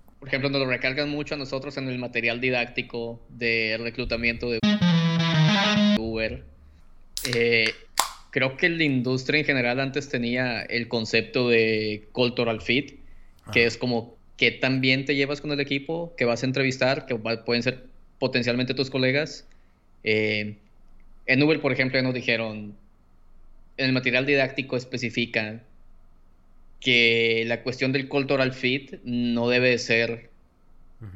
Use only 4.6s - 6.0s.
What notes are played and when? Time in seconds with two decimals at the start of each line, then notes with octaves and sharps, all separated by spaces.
4.63 G#3
4.82 F3
4.91 E3
5.19 E3
5.34 D#3
5.48 G#3
5.55 G3
5.64 G#3
5.76 G#3